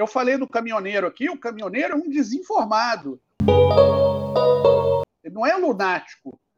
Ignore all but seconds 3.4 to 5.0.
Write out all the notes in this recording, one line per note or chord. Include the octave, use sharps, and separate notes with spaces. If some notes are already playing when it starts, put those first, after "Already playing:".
Already playing: F#2 C#3 G#3
G#4 B4
D#5
A#4 C#5
B4 D#5
A#4 C#5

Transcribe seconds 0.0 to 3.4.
Eu falei do caminhoneiro aqui, o caminhoneiro é um desinformado.